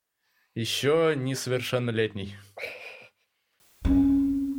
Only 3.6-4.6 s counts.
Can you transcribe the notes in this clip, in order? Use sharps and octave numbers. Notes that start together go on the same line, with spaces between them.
C4 C#4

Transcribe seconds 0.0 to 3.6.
Еще несовершеннолетний.